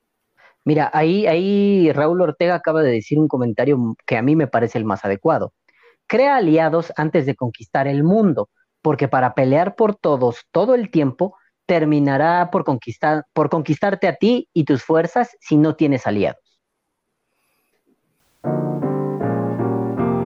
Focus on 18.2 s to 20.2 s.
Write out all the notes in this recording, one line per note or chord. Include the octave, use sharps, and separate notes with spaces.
D3 F3 A#3 D#4 F#4
D3 G3 C4
A#2 F3 G#3 C#4 F4
A#2 G3 A#3 C#4 F#4
F2 C3 F3 A#3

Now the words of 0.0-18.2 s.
Mira, ahí, ahí Raúl Ortega acaba de decir un comentario que a mí me parece el más adecuado. Crea aliados antes de conquistar el mundo, porque para pelear por todos todo el tiempo terminará por conquistar, por conquistarte a ti y tus fuerzas si no tienes aliados.